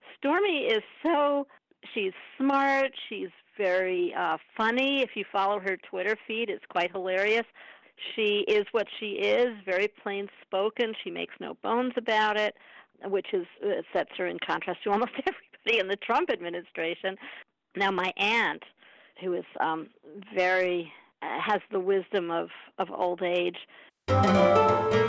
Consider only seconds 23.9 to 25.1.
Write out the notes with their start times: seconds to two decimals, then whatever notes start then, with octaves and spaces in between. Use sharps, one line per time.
24.08 G2 C4
24.23 F#3 G#3
24.35 E4 F4 D5
24.55 A4
24.68 A#2
24.91 A3 A#3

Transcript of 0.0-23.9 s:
Stormy is so she's smart. She's very uh, funny. If you follow her Twitter feed, it's quite hilarious. She is what she is, very plain spoken. She makes no bones about it, which is uh, sets her in contrast to almost everybody in the Trump administration. Now, my aunt, who is um, very uh, has the wisdom of of old age,